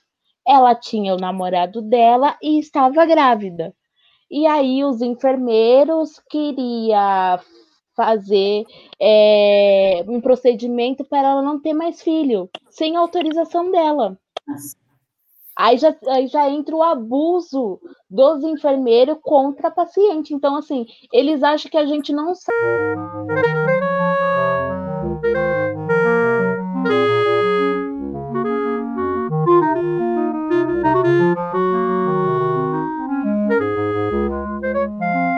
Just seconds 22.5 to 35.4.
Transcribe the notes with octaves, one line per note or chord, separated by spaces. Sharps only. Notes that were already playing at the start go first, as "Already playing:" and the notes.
Already playing: A#4
A#2
G#2
F3
G#2
D#3 A#4
C5
A#4
D#3
A#4
F#3 C5
F3 C#5
F3
F3
C3
F2
F#3
D#3
C#2
C#2
A#4
D#3 C5
G#2
D#3
F3 A#4
A#3
C3
F#3
F#3
C4
A#4
A#2 G#4
A#2
A#2
F#3
C#4
C#4
C#2
C#3
A#3
F#4
C#4 G#4
A#3
C#4
F2 F#4
A#3
D#3
D#3 F4
C3 D#4
F4
D#3
A#3
D#4
D#4
C3 F4
C2 F4
C3 D#4
F#4
C#3 F4
F3
F3
F#3 F#4
A#3
F#3
D#3
C3
D#3
C4
D#4
C4
C#4
G#3
C#4
A#4
G#2 G#4
G#2
G#2
C#2
G#3
C#2
G#3 C5
C#5
G#3
F3 F5
C4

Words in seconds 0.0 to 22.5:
ela tinha o namorado dela e estava grávida. E aí os enfermeiros queriam fazer é, um procedimento para ela não ter mais filho, sem autorização dela. Aí já, aí já entra o abuso dos enfermeiros contra a paciente. Então, assim, eles acham que a gente não,